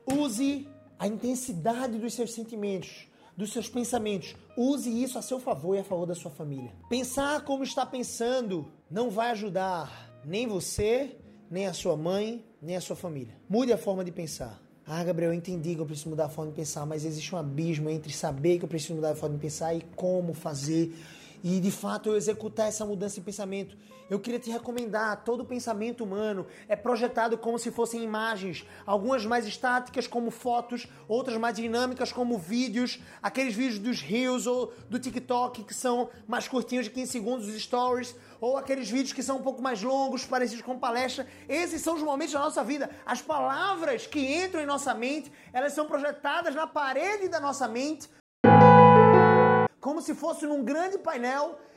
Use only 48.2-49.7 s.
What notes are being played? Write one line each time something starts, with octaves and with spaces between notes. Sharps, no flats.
A2 E3 B4
B4
B4
A4
F#4
B4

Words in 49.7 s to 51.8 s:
como se fosse num grande painel